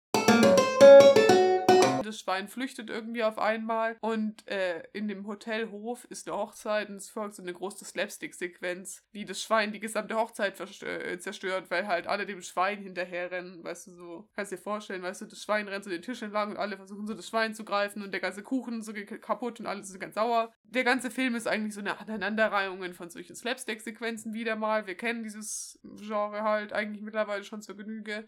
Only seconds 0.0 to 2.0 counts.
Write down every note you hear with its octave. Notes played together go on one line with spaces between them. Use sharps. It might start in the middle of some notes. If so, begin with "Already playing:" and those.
A4
A#3
F#2
C5
C#4
C#5
A4
F#4
F#4
C3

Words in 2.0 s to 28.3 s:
Das Schwein flüchtet irgendwie auf einmal und äh, in dem Hotelhof ist eine Hochzeit und es folgt so eine große Slapstick-Sequenz, wie das Schwein die gesamte Hochzeit äh, zerstört, weil halt alle dem Schwein hinterherrennen, weißt du so. Kannst dir vorstellen, weißt du, das Schwein rennt so den Tisch entlang und alle versuchen so das Schwein zu greifen und der ganze Kuchen so kaputt und alles ist ganz sauer. Der ganze Film ist eigentlich so eine Aneinanderreihungen von solchen Slapstick-Sequenzen wieder mal. Wir kennen dieses Genre halt eigentlich mittlerweile schon zur Genüge.